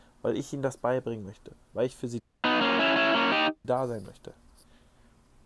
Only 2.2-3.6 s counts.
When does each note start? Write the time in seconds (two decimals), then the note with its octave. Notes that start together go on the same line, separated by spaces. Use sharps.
2.45 B3 D#4
2.61 A#3 C#4
2.79 C#4 E4
2.96 C#4 E4
3.14 A#3 C#4
3.31 D#4 G4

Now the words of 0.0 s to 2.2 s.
weil ich ihnen das beibringen möchte, weil ich für sie